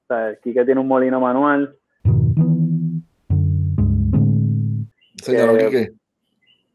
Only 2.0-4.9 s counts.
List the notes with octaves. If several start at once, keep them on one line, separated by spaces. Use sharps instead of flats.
F2 G#2 B2 D#3
D#3 E3 B3
F#2 D3
C#2 G2 G#3
A2 D3 G#3 C4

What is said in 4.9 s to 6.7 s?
Señor Eh, Quique.